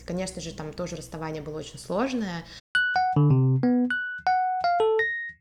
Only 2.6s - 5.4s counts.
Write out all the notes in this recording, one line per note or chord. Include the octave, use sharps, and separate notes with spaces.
F#6
F#5
D3
C3
B3
F#6
F#5
F5
A4
A#6